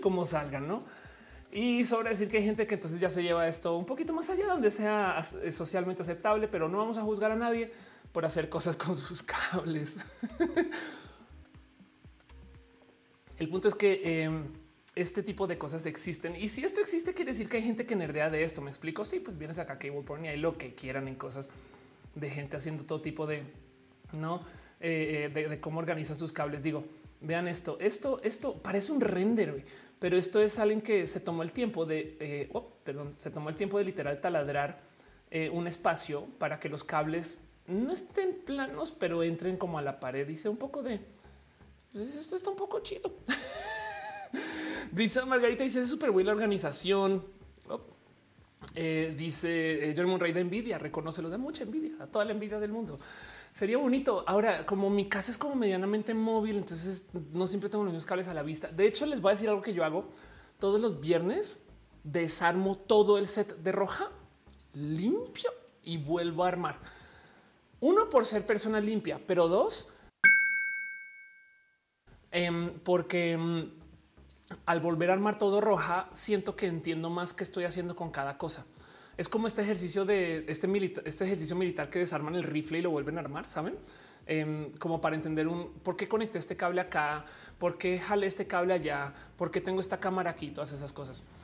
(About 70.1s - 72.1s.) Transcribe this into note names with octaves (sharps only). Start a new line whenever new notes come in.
G6 C#7